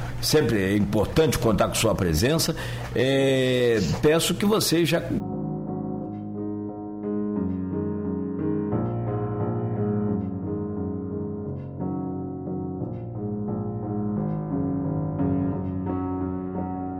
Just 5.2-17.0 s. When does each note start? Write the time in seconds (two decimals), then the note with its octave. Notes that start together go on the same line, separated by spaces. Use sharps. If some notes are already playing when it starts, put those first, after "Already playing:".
Already playing: G#1 G#2 F#3 C#4
5.32 G#1
5.67 G#2 F#3 C#4
6.01 G#2
6.34 G#3 D#4
6.69 G#2
7.03 G#3 D#4
7.36 F#2
7.71 D#3 G#3
8.05 F#2
8.39 D#3 G#3
8.72 A#1
9.07 G#2 G#3
9.40 A#1
9.75 G#2 G#3
10.08 F#2
10.42 D#3 G#3
10.77 F#2
11.11 D#3 G#3
11.45 F#1
11.78 F#2 D#3 F#3 C#4
12.13 F#1
12.46 F#2 D#3 F#3 C#4
12.80 A#1
13.15 G#2 G#3
13.48 A#1
13.83 G#2 G#3
14.16 G#1
14.50 F#2 C#3
14.84 G#1
15.19 F#2 C#3
15.52 F#2
15.86 F#3 C#4
16.21 F#2
16.55 F#3 C#4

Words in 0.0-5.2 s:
sempre é importante contar com sua presença. É, peço que você já